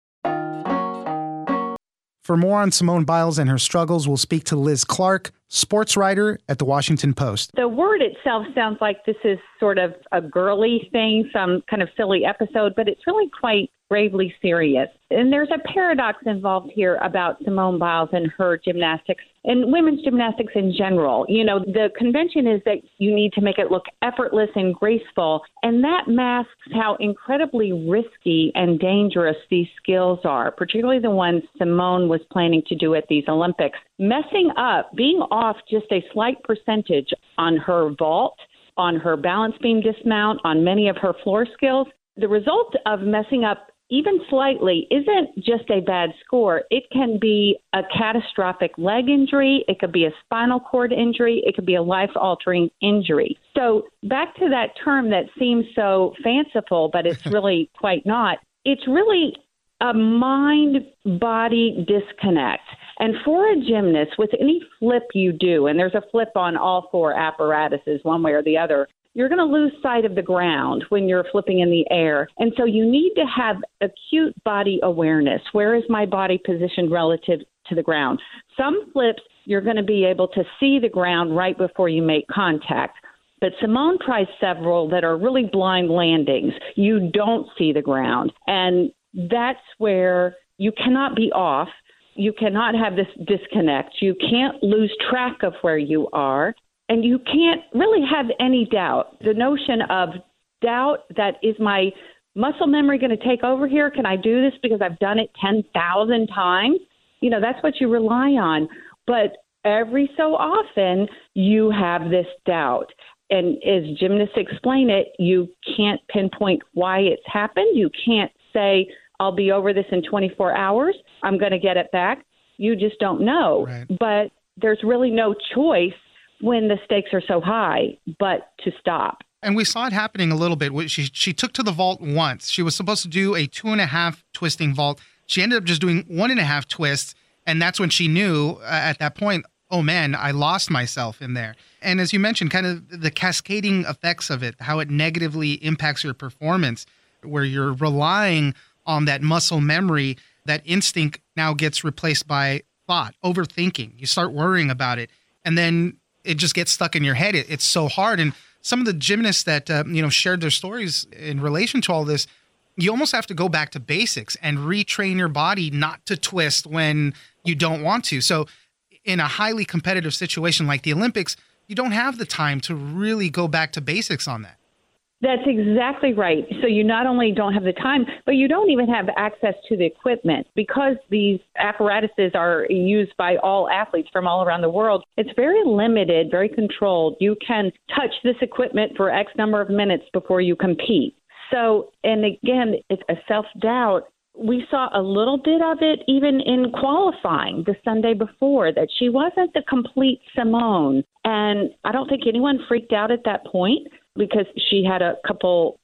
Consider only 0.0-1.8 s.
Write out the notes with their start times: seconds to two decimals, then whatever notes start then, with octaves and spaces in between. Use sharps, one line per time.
0.25 D#3 F4
0.65 F#3 A#3 C#4
1.06 D#3
1.47 F#3 A#3 C#4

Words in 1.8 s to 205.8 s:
For more on Simone Biles and her struggles, we'll speak to Liz Clarke, sports writer at the Washington Post. The word itself sounds like this is sort of a girly thing, some kind of silly episode, but it's really quite gravely serious. And there's a paradox involved here about Simone Biles and her gymnastics and women's gymnastics in general. You know, the convention is that you need to make it look effortless and graceful, and that masks how incredibly risky and dangerous these skills are, particularly the ones Simone was planning to do at these Olympics. Messing up, being off just a slight percentage on her vault, on her balance beam dismount, on many of her floor skills, the result of messing up even slightly, isn't just a bad score. It can be a catastrophic leg injury, it could be a spinal cord injury, it could be a life altering injury. So, back to that term that seems so fanciful, but it's really quite not. It's really a mind body disconnect. And for a gymnast, with any flip you do, and there's a flip on all four apparatuses, one way or the other, you're going to lose sight of the ground when you're flipping in the air. And so you need to have acute body awareness. Where is my body positioned relative to the ground? Some flips, you're going to be able to see the ground right before you make contact. But Simone tries several that are really blind landings. You don't see the ground. And that's where you cannot be off. You cannot have this disconnect. You can't lose track of where you are and you can't really have any doubt. The notion of doubt that is my muscle memory going to take over here? Can I do this because I've done it 10,000 times? You know, that's what you rely on. But every so often, you have this doubt. And as gymnasts explain it, you can't pinpoint why it's happened. You can't say, I'll be over this in 24 hours. I'm going to get it back. You just don't know. Right. But there's really no choice when the stakes are so high, but to stop. And we saw it happening a little bit. She she took to the vault once. She was supposed to do a two and a half twisting vault. She ended up just doing one and a half twists, and that's when she knew uh, at that point, oh man, I lost myself in there. And as you mentioned, kind of the cascading effects of it, how it negatively impacts your performance, where you're relying on that muscle memory, that instinct now gets replaced by thought, overthinking. You start worrying about it, and then it just gets stuck in your head. It, it's so hard. And some of the gymnasts that uh, you know shared their stories in relation to all this, you almost have to go back to basics and retrain your body not to twist when you don't want to. So, in a highly competitive situation like the Olympics, you don't have the time to really go back to basics on that. That's exactly right. So you not only don't have the time, but you don't even have access to the equipment because these apparatuses are used by all athletes from all around the world. It's very limited, very controlled. You can touch this equipment for X number of minutes before you compete. So, and again, it's a self doubt. We saw a little bit of it even in qualifying the Sunday before that she wasn't the complete Simone. And I don't think anyone freaked out at that point because she had a couple